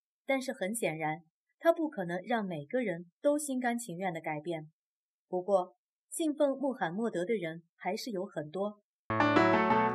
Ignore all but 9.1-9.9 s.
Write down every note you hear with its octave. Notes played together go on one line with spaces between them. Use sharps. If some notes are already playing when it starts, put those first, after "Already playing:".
Already playing: A2
D4
F#3 E4
A3 A4
B2 A3 A4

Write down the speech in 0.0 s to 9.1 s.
但是很显然，他不可能让每个人都心甘情愿地改变。不过，信奉穆罕默德的人还是有很多。